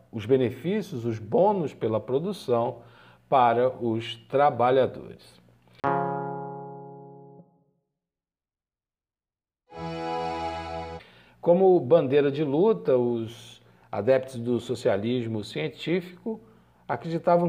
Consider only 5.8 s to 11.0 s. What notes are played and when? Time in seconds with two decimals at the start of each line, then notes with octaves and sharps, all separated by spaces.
5.84 C#3 F3
9.73 E2 E3 E4 G#4 B4 F#5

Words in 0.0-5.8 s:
os benefícios, os bônus pela produção para os trabalhadores.